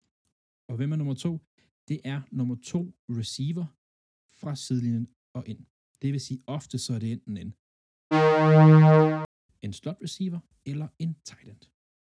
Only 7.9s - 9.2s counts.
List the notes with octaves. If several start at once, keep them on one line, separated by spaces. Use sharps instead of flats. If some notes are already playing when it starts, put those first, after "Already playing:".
D#3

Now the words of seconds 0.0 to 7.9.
Og hvem er nummer to? Det er nummer to receiver fra sidelinjen og ind. Det vil sige, ofte så er det enten en,